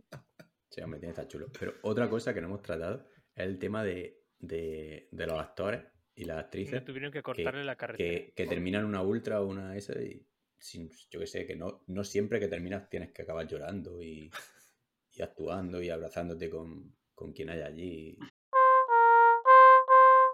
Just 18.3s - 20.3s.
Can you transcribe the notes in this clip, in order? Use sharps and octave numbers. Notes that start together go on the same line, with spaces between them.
C5
A#4
C5
C5